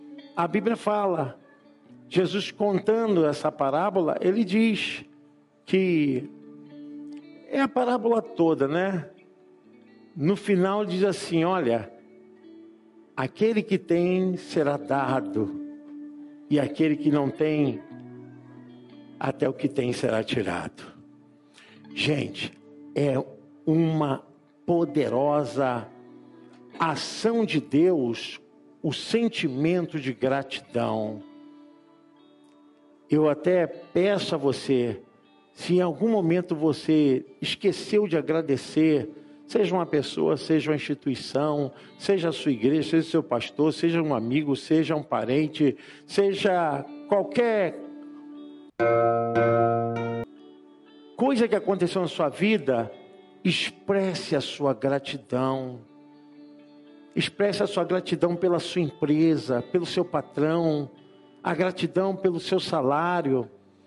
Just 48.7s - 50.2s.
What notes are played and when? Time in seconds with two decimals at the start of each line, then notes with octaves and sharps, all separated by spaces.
48.80 A#2
49.35 A#2
49.96 A#4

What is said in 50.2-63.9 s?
coisa que aconteceu na sua vida, expresse a sua gratidão. Expresse a sua gratidão pela sua empresa, pelo seu patrão, a gratidão pelo seu salário,